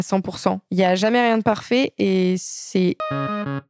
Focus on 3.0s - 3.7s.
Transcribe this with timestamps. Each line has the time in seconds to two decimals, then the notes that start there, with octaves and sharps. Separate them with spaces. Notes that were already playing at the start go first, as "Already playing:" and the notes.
Already playing: D#5
3.11 C#3
3.28 G#3
3.46 C#3